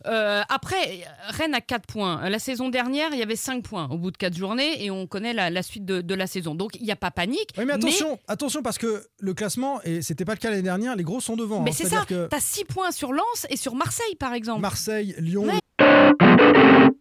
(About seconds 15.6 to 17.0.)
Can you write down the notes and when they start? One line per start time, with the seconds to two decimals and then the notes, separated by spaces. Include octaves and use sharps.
15.80 D4 C5 C#5 D#5
16.21 F3 G3 G#3 B3
16.39 D4 G#4 A4 B4 C5
16.55 A3 C4 C#4 G4 A4 A#4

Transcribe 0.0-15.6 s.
Euh, après, Rennes a 4 points. La saison dernière, il y avait 5 points au bout de 4 journées et on connaît la, la suite de, de la saison. Donc il n'y a pas panique. Oui, mais attention, attention parce que le classement, et c'était pas le cas l'année dernière, les gros sont devant. Mais hein. c'est ça, que t'as 6 points sur Lens et sur Marseille par exemple. Marseille, Lyon, Ouais.